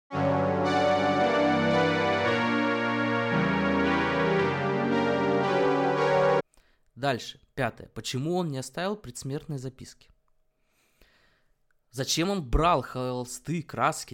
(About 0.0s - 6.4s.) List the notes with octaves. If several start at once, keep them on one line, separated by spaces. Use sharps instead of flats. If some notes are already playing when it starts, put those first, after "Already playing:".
G2 D3 F#3 C#4
D5 F#5
G2 E3 A#3 D4
B4 D5
A#2 A#3 D4 A#4 C#5
E2 C#3 E3 G3 C#4
G4 B4
F#2 C#3 G3 A#3 D4 G4
A#4
D3 F#3 C#4 G4 B4
A#4 C#5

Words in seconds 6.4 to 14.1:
Дальше, пятое. Почему он не оставил предсмертной записки? Зачем он брал холсты, краски?